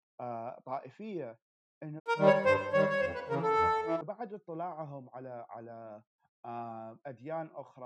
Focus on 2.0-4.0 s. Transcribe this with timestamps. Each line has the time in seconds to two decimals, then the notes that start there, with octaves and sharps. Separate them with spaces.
2.08 A#4
2.18 D#3 G3
2.27 C#5
2.45 G2 C5
2.73 D#3 G3 C#5
2.89 C#5
3.01 F2 C5
3.15 B4
3.29 C#3 E3 A#4
3.43 A4
3.57 F2
3.86 E3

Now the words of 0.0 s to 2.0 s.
آه، طائفية إنه